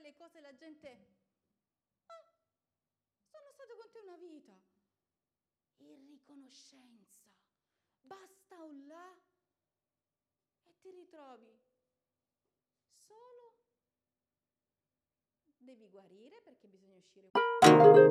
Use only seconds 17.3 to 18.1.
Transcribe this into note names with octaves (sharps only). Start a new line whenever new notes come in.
A#4 B5
C3 D#3 A#3 F#4 F#5
G#4 F5
G#4 C5